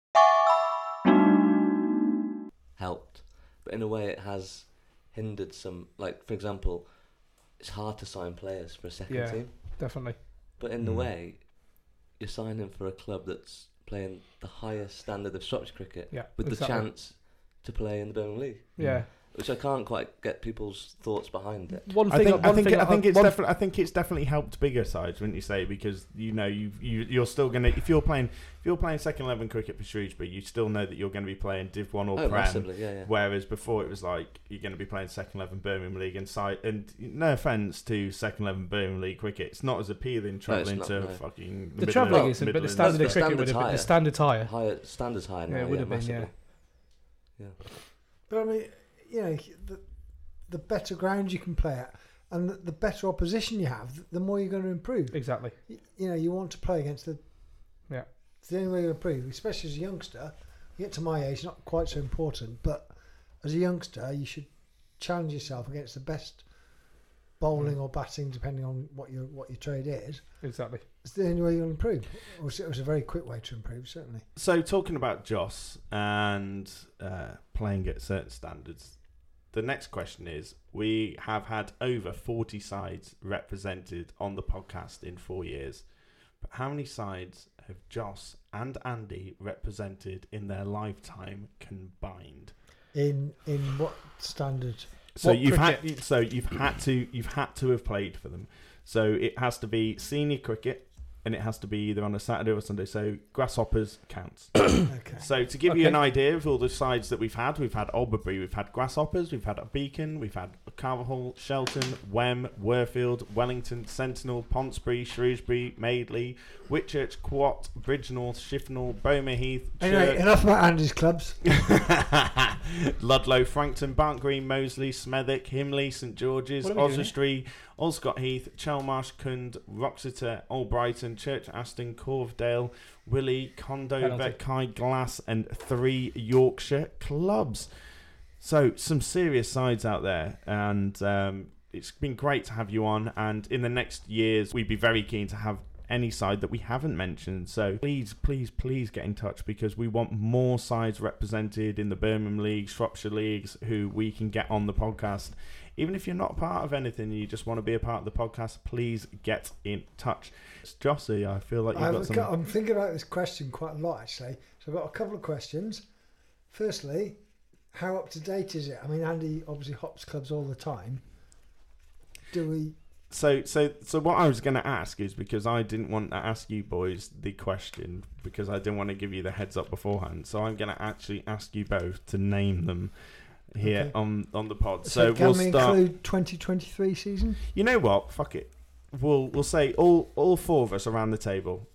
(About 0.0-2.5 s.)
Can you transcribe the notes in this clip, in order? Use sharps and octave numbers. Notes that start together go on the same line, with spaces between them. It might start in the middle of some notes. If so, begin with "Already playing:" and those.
E5 F#5 G#5 C#6 D6 A6
B5 E6
G3 A3 B3 D4 D#4 F#4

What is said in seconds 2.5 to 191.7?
helped, but in a way it has hindered some. Like for example, it's hard to sign players for a second Yeah. team, Definitely. But in a Mm. way, you're signing for a club that's playing the highest standard of Shropshire cricket Yeah. with exactly. the chance to play in the Birmingham League. Yeah. Which I can't quite get people's thoughts behind it. One I thing, think, I think, thing I think it's one- definitely, I think it's definitely helped bigger sides, wouldn't you say? Because you know, you you you're still gonna if you're playing if you're playing second eleven cricket for Shrewsbury, you still know that you're going to be playing Div One or Oh, Prem. massively, yeah, yeah. Whereas before it was like you're going to be playing second eleven Birmingham League and side. And no offense to second eleven Birmingham League cricket, it's not as appealing travelling not, to no. fucking The middle travelling isn't, but the standard of The cricket would standard's have been the higher. standard's higher. Higher standards higher now. Yeah, it would have been, massively. yeah. Yeah. But I mean, you know, the, the better ground you can play at, and the, the better opposition you have, the more you're going to improve. Exactly. You, you know, you want to play against the. Yeah. It's the only way you improve, especially as a youngster. You get to my age, not quite so important, but as a youngster, you should challenge yourself against the best bowling or batting, depending on what your what your trade is. Exactly. It's the only way you'll improve. It was, it was a very quick way to improve, certainly. So talking about Joss and uh, playing at certain standards, the next question is: We have had over forty sides represented on the podcast in four years, but how many sides have Joss and Andy represented in their lifetime combined? In in what standard? So What you've cricket? had so you've had to you've had to have played for them. So it has to be senior cricket, and it has to be either on a Saturday or Sunday. So grasshoppers counts. Okay. So to give you an idea of all the sides that we've had, we've had Albury, we've had Grasshoppers, we've had a Beacon, we've had Carvahall, Shelton, Wem, Worfield, Wellington, Sentinel, Pontesbury, Shrewsbury, Madeley, Whitchurch, Quatt, Bridgnorth, Shifnal, Bomere Heath, Anyway, Church, enough about Andy's clubs. Ludlow, Frankton, Barnt Green, Moseley, Smethwick, Himley, St George's, What are we Oswestry, Allscott Heath, Chelmarsh, Cound, Wroxeter, Albrighton, Church Aston, Corvedale, Willey, Condover. Kai Glass, and three Yorkshire clubs. So some serious sides out there, and um, it's been great to have you on. And in the next years, we'd be very keen to have any side that we haven't mentioned. So please, please, please get in touch because we want more sides represented in the Birmingham League, Shropshire Leagues, who we can get on the podcast. Even if you're not part of anything, and you just want to be a part of the podcast, please get in touch. Jossie, I feel like you've got some. got, I'm thinking about this question quite a lot actually. So I've got a couple of questions. Firstly, how up to date is it? I mean, Andy obviously hops clubs all the time. Do we? So, so, so, what I was going to ask is because I didn't want to ask you boys the question because I didn't want to give you the heads up beforehand. So I'm going to actually ask you both to name them here Okay. on on the pod. So, So, can we'll we start. include 2023 season? You know what? Fuck it. We'll we'll say all all four of us around the table.